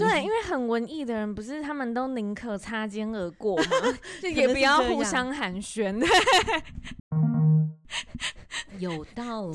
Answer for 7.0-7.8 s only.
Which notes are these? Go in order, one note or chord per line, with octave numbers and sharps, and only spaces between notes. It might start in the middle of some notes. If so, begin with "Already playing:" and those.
D#3
A#3
D#3